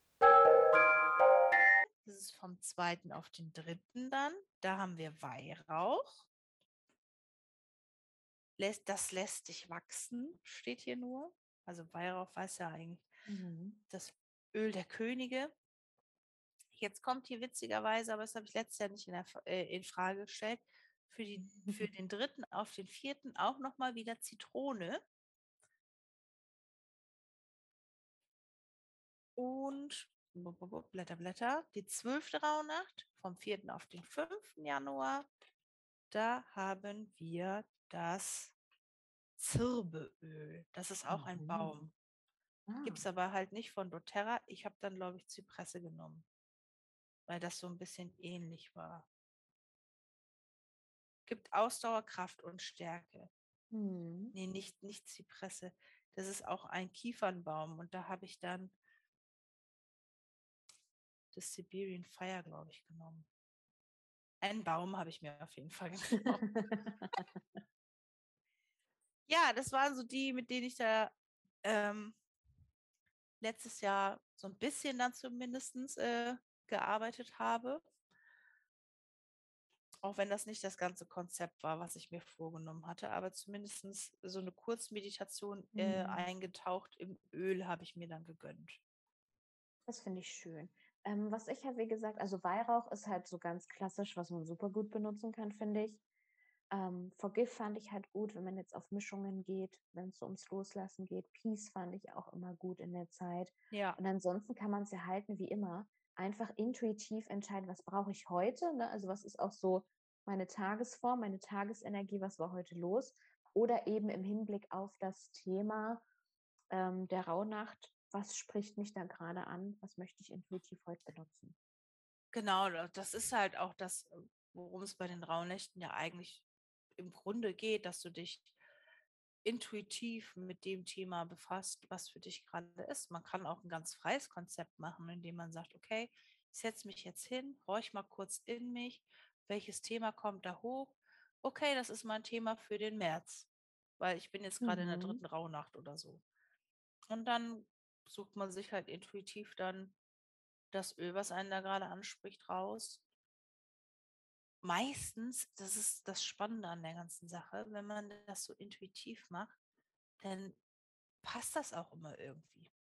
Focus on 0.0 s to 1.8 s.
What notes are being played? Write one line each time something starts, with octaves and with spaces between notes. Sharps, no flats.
A#4 C#5 G5 G#5 E6 G#6
B4 C5 D#5
C6 D#6 F6 G#6 D7
C5 D5 F5 G5 A#5
G5 A6 A#6 C7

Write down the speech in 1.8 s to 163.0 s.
das ist vom 2. auf den 3. dann. Da haben wir Weihrauch. Lässt, das lässt dich wachsen, steht hier nur. Also Weihrauch weiß ja eigentlich Mhm. das Öl der Könige. Jetzt kommt hier witzigerweise, aber das habe ich letztes Jahr nicht in, der, äh, in Frage gestellt, für, die, für den dritten auf den vierten auch nochmal wieder Zitrone. Und Blätter, Blätter. Die zwölfte Rauhnacht vom 4. auf den 5. Januar. Da haben wir das Zirbeöl. Das ist auch ein Mhm. Baum. Ah, Gibt es aber halt nicht von doTERRA. Ich habe dann, glaube ich, Zypresse genommen, weil das so ein bisschen ähnlich war. Gibt Ausdauer, Kraft und Stärke. mhm. Nee, nicht, nicht Zypresse. Das ist auch ein Kiefernbaum. Und da habe ich dann das Siberian Fire, glaube ich, genommen. Einen Baum habe ich mir auf jeden Fall genommen. ja, das waren so die, mit denen ich da ähm, letztes Jahr so ein bisschen dann zumindest äh, gearbeitet habe. Auch wenn das nicht das ganze Konzept war, was ich mir vorgenommen hatte, aber zumindest so eine Kurzmeditation äh, Mhm. eingetaucht im Öl habe ich mir dann gegönnt. Das finde ich schön. Ähm, was ich halt, wie gesagt, also Weihrauch ist halt so ganz klassisch, was man super gut benutzen kann, finde ich. Ähm, Forgive fand ich halt gut, wenn man jetzt auf Mischungen geht, wenn es so ums Loslassen geht. Peace fand ich auch immer gut in der Zeit. Ja, Und ansonsten kann man es ja halten wie immer. Einfach intuitiv entscheiden, was brauche ich heute. Ne? Also was ist auch so meine Tagesform, meine Tagesenergie, was war heute los. Oder eben im Hinblick auf das Thema ähm, der Rauhnacht, was spricht mich da gerade an, was möchte ich intuitiv heute benutzen. genau. da- Das ist halt auch das, äh, worum es bei den Rauhnächten ja eigentlich im Grunde geht, dass du dich intuitiv mit dem Thema befasst, was für dich gerade ist. Man kann auch ein ganz freies Konzept machen, indem man sagt, okay, ich setze mich jetzt hin, horch mal kurz in mich, welches Thema kommt da hoch? Okay, das ist mein Thema für den März, weil ich bin jetzt gerade in der Mhm. dritten Rauhnacht oder so. Und dann sucht man sich halt intuitiv dann das Öl, was einen da gerade anspricht, raus. Meistens, das ist das Spannende an der ganzen Sache, wenn man das so intuitiv macht, dann passt das auch immer irgendwie.